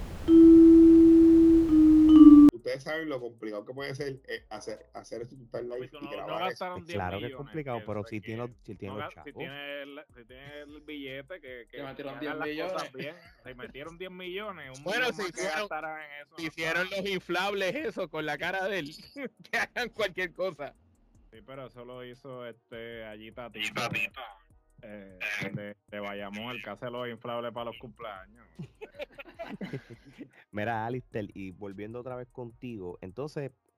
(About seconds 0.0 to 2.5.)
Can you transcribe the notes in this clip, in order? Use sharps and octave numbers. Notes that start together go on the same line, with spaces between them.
E4
D#4
D#4
D4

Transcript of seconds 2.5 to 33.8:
Ustedes saben lo complicado que puede ser eh, hacer, hacer esto live y grabar Claro que es complicado, pero si tiene, si tiene no, Si tiene, el, si tiene el billete, que, que, metieron 10 millones. Bien. Se metieron 10 millones. Un bueno, si hicieron, en eso, hicieron los inflables eso con la cara de él. que hagan cualquier cosa. Sí, pero eso lo hizo este allí Tatito. Eh, de, de Bayamón, el que hace los inflables para los cumpleaños. Mira, Alistair, y volviendo otra vez contigo, entonces